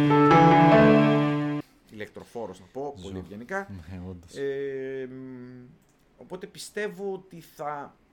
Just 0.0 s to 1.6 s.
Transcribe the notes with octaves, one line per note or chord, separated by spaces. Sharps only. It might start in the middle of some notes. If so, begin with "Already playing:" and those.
Already playing: D3
A4
D3 E3
E3
A3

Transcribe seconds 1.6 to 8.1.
ηλεκτροφόρος, να πω, Ζω. πολύ ευγενικά. Ναι, όντως. Ε, μ, οπότε πιστεύω ότι θα.